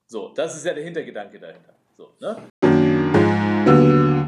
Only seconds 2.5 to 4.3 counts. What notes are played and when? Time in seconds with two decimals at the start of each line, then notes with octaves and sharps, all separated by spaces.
2.62 F#2 D#3 F#3 A#3 D4
3.14 G#2 F3 G#3
3.66 D#2 D3 F#3 B3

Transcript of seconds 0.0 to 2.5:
So, das ist ja der Hintergedanke dahinter. So, ne?